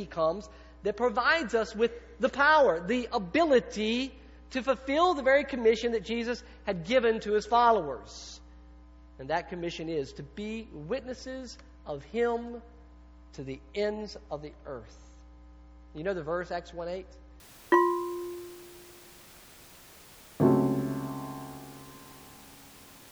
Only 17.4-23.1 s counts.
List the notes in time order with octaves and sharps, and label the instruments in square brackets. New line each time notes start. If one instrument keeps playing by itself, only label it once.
[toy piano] F4 C6
[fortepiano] C#2 C3 F#3 A3 C#4